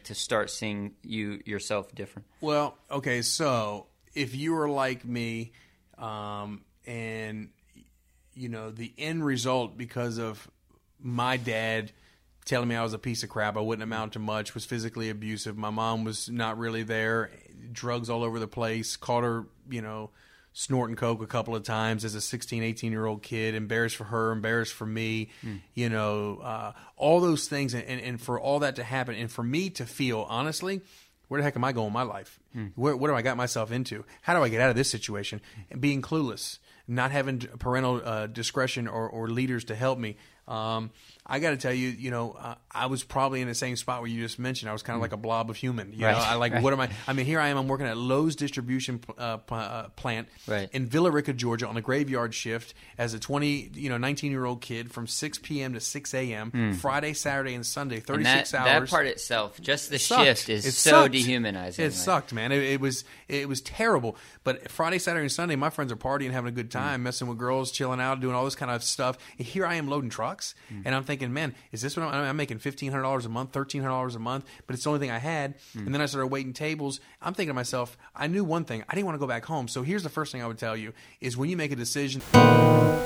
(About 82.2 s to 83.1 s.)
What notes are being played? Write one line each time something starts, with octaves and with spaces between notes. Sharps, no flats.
A#2 D3 D#3 B3 C4